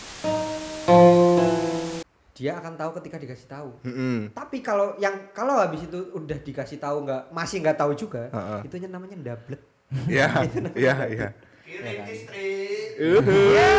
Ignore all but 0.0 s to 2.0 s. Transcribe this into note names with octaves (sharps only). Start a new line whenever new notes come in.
D#4
F3
E3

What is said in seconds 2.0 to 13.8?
dia akan tahu ketika dikasih tahu. Mm-mm. Tapi kalau yang kalau habis itu udah dikasih tahu nggak masih nggak tahu juga, Heeh. itu namanya double. Iya, iya, iya. Kirim istri.